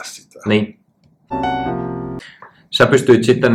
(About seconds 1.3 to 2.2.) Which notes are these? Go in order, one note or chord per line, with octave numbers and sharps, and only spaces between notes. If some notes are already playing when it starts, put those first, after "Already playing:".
Already playing: C2 C3 F#3 A#3 C#4 A5
F#5
C3 F3 A#3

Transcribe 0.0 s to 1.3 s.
sitä. niin.